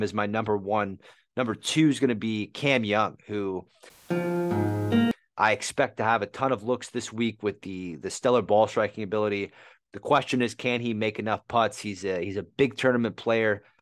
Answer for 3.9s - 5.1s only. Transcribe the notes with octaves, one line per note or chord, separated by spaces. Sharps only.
F3
G#2
A#3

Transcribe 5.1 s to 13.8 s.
I expect to have a ton of looks this week with the the stellar ball striking ability. The question is, can he make enough putts? He's a he's a big tournament player